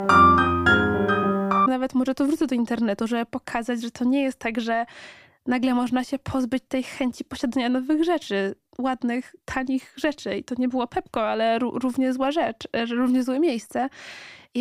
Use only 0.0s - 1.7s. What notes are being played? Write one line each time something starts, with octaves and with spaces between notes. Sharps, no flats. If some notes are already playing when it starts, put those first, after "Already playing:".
Already playing: G3
F2 D6 F6
F2 D#6 G6
G#2 F6 G#6
G3
D#6 G6
G3
D6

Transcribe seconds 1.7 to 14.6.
nawet może to wrócę do internetu, żeby pokazać, że to nie jest tak, że nagle można się pozbyć tej chęci posiadania nowych rzeczy, ładnych, tanich rzeczy. I to nie było Pepko, ale równie zła rzecz, e, równie złe miejsce. I